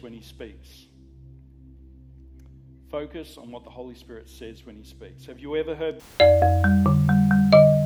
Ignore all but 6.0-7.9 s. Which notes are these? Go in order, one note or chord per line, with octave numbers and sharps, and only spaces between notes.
F2 D5
F2
G3
D3
G3
G3
D3 D#5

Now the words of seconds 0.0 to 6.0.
when He speaks. Focus on what the Holy Spirit says when He speaks. Have you ever heard